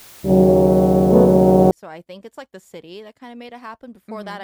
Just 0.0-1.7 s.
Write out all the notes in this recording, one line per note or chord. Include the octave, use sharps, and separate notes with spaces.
D#2 C#3 F#3
A3 B3